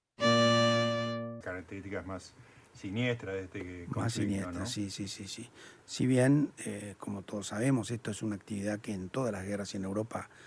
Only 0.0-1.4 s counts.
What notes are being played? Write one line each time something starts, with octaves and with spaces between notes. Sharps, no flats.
A#2 A#3 D5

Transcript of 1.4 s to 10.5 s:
características más siniestras de este conflicto, Más siniestra, sí, sí, sí, sí. Si bien, eh, como todos sabemos, esto es una actividad que en todas las guerras y en Europa